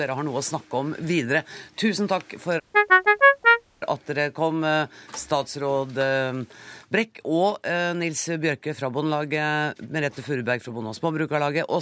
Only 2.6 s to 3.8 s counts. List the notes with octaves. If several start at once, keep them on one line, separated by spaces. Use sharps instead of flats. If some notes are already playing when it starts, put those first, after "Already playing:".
G#4
F#4
G#4
C#5
A#4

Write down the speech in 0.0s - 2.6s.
dere har noe å snakke om videre. Tusen takk for